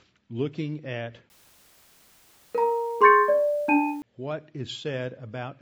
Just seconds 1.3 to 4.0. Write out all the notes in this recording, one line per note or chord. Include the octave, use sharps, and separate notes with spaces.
A#4 A#5
G#4 C6 C#6 G6 A6 C#7
D5
D4 A5 D#7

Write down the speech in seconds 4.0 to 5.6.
what is said about